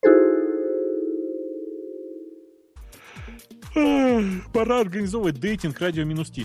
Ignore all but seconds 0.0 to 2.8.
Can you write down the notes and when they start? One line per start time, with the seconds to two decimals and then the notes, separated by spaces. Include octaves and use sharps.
0.03 D#4 E4 F#4 G#4 A4 C5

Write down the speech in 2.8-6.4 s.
Пора организовывать дейтинг радио минус Ти.